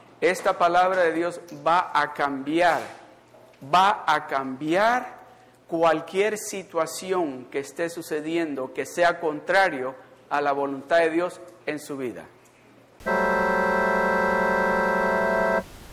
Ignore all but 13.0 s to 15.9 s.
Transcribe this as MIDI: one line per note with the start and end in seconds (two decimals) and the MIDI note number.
13.06 15.58 54
13.06 15.58 55
13.06 15.58 57
13.06 15.58 72
13.06 15.58 76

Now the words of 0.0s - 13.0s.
Esta palabra de Dios va a cambiar, va a cambiar cualquier situación que esté sucediendo que sea contrario a la voluntad de Dios en su vida.